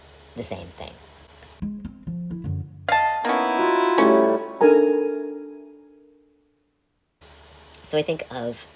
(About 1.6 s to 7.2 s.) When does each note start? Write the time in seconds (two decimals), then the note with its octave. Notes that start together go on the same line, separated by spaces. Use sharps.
1.62 G#3
1.85 C4
2.07 F3
2.31 E4
2.44 F#2 D3
2.89 D#5 F5 A5
3.25 A#3 B3 C#4 D#4 E4
3.59 F4 F#4
3.98 A2 G3 C#4
4.61 D4 D#4 A4 A#4 G#5 A#5